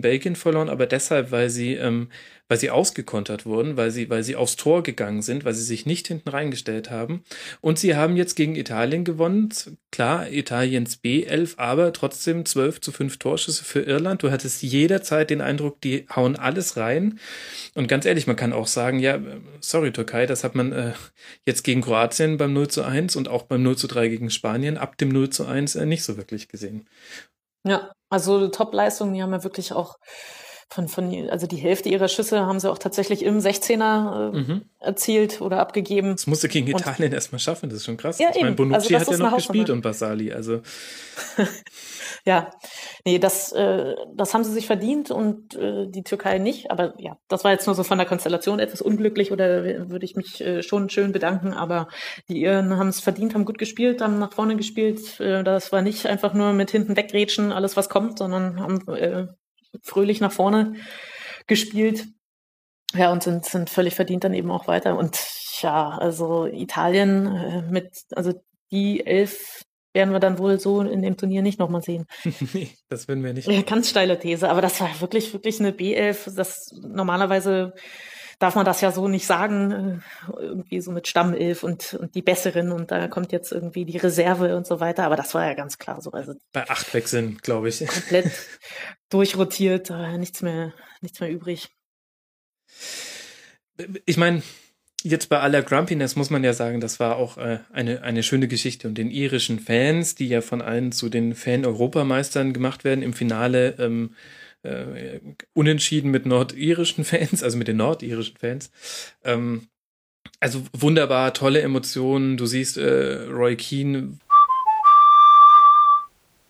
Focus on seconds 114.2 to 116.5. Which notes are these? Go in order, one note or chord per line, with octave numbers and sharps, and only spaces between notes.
D6
C6
A5
D6